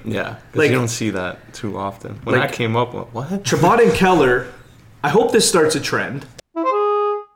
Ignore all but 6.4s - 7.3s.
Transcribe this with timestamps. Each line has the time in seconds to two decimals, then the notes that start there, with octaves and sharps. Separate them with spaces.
6.56 E4
6.64 C5
6.72 G#4